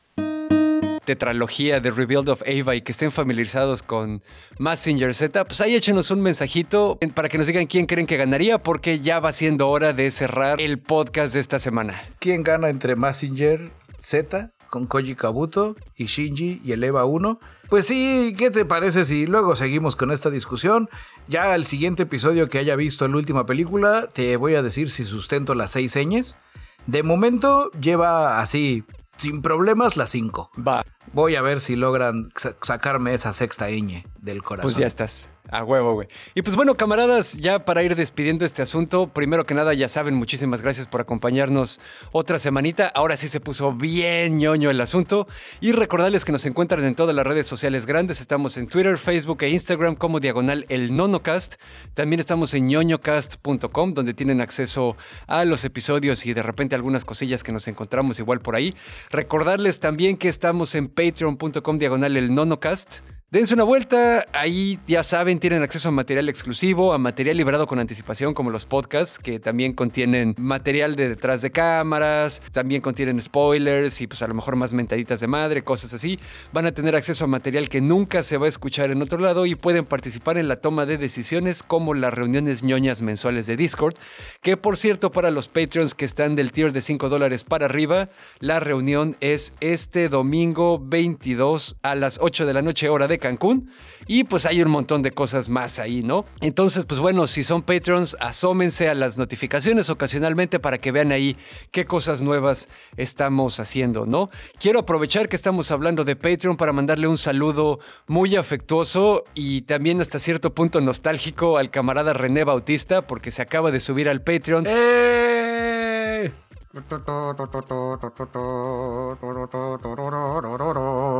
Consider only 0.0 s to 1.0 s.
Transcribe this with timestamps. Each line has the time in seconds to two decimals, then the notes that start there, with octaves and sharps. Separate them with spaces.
0.18 D#4
0.50 D#4
0.82 D#4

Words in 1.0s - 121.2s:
tetralogía de Rebuild of Ava y que estén familiarizados con Messenger Z, pues ahí échenos un mensajito para que nos digan quién creen que ganaría, porque ya va siendo hora de cerrar el podcast de esta semana. ¿Quién gana entre Messenger Z con Koji Kabuto y Shinji y el EVA 1. Pues sí, ¿qué te parece si luego seguimos con esta discusión? Ya al siguiente episodio que haya visto la última película, te voy a decir si sustento las seis señas. De momento lleva así, sin problemas, las cinco. Va. Voy a ver si logran sacarme esa sexta ñ del corazón. Pues ya estás. A huevo, güey. Y pues bueno, camaradas, ya para ir despidiendo este asunto, primero que nada, ya saben, muchísimas gracias por acompañarnos otra semanita. Ahora sí se puso bien ñoño el asunto. Y recordarles que nos encuentran en todas las redes sociales grandes. Estamos en Twitter, Facebook e Instagram como diagonal el nonocast. También estamos en ñoñocast.com, donde tienen acceso a los episodios y de repente algunas cosillas que nos encontramos igual por ahí. Recordarles también que estamos en patreon.com diagonal el nonocast. Dense una vuelta, ahí ya saben, tienen acceso a material exclusivo, a material liberado con anticipación como los podcasts, que también contienen material de detrás de cámaras, también contienen spoilers y pues a lo mejor más mentaditas de madre, cosas así. Van a tener acceso a material que nunca se va a escuchar en otro lado y pueden participar en la toma de decisiones como las reuniones ñoñas mensuales de Discord, que por cierto para los Patreons que están del tier de 5 dólares para arriba, la reunión es este domingo 22 a las 8 de la noche hora de Cancún. Y pues hay un montón de cosas más ahí, ¿no? Entonces, pues bueno, si son Patreons, asómense a las notificaciones ocasionalmente para que vean ahí qué cosas nuevas estamos haciendo, ¿no? Quiero aprovechar que estamos hablando de Patreon para mandarle un saludo muy afectuoso y también hasta cierto punto nostálgico al camarada René Bautista porque se acaba de subir al Patreon. ¡Eh!